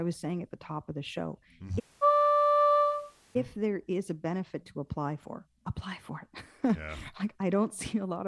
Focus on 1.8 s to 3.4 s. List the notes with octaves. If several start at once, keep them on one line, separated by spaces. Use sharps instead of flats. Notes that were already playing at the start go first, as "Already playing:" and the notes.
D5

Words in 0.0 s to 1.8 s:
was saying at the top of the show. Mm-hmm.